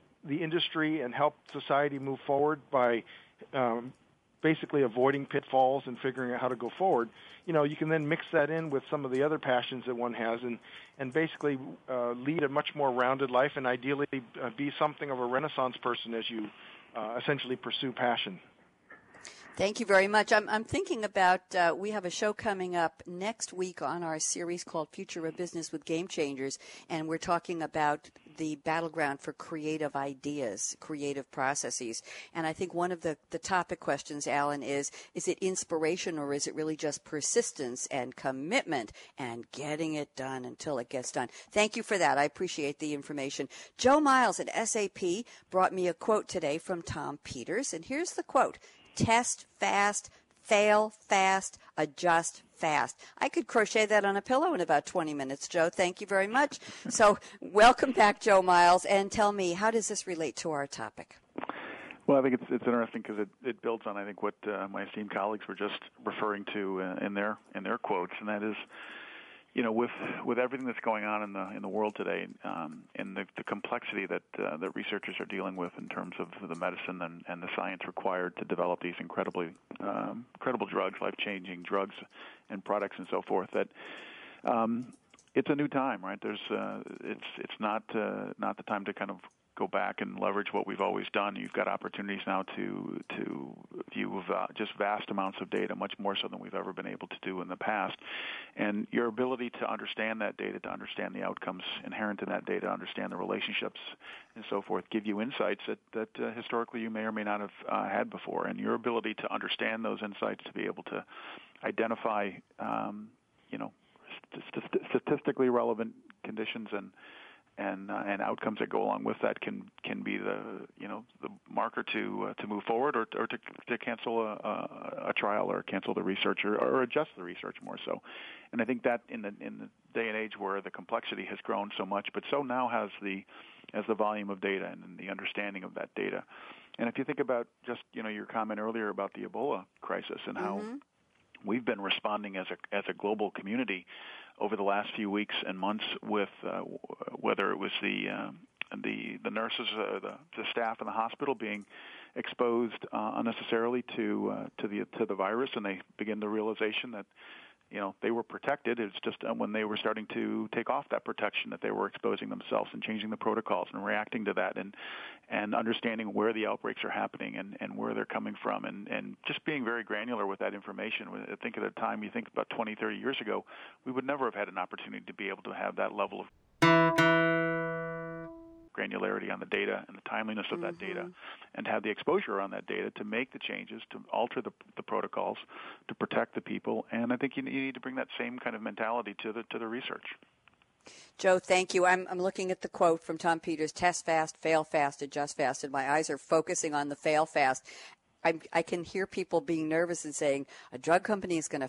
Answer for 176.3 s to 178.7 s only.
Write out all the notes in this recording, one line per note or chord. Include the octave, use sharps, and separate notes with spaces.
E3
E3